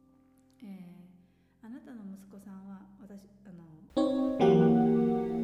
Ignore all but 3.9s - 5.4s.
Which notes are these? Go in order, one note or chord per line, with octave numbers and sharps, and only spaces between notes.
C4 D#4 C#5
E3 F#3 A#3 G4 F#5